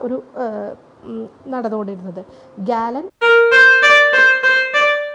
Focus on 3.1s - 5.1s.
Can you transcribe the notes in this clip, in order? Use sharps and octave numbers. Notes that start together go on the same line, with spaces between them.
A#4
C5
D5
C5
C5
D5